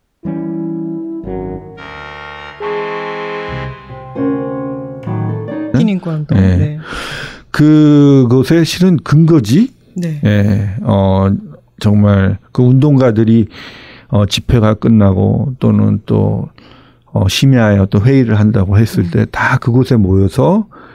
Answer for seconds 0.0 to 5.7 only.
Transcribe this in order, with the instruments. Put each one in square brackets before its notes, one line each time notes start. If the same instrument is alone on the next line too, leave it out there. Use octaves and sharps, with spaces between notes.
[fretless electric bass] E3 G3 C#4 [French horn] E4
[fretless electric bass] G#1 C#3 F#3 [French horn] F#2
[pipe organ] D2 A#4
[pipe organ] E3 G#3 C4 [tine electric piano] G#4 A5 C#6
[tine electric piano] C2 C3
[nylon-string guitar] C3
D2 C3 C#4 A#4 C5 G#5
A2 D#3 E3 F#3
A4
D#4 C#5 D5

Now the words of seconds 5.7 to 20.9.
흑인 인권 운동. 예. 네. 그것의 실은 근거지. 네. 예, 어, 정말 그 운동가들이 어, 집회가 끝나고 또는 또 어, 심야에 어떤 회의를 한다고 했을 때다 그곳에 모여서